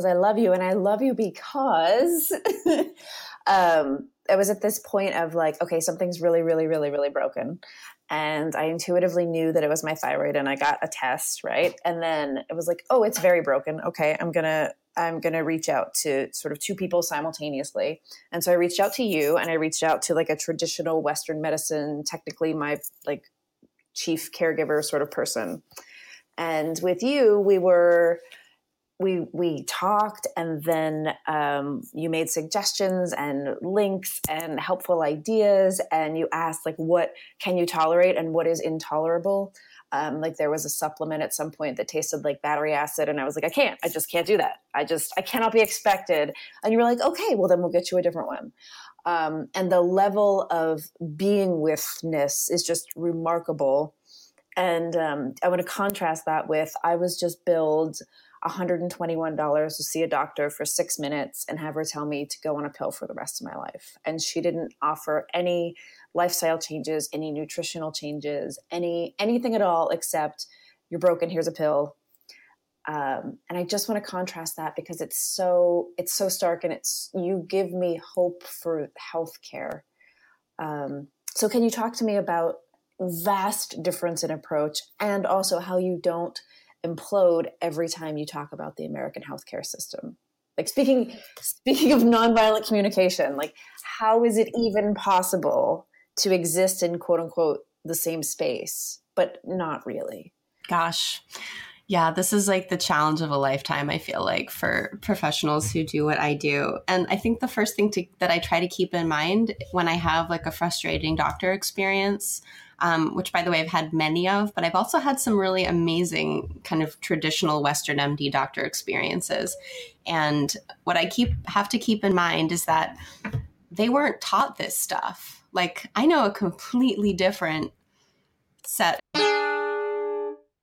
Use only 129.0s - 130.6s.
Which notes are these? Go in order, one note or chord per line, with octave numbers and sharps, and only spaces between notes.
D4 G#4